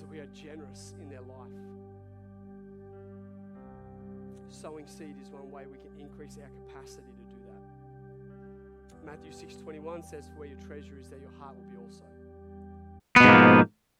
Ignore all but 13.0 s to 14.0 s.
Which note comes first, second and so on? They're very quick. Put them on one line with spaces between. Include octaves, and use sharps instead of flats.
B3 B2 G#2 A#3 F3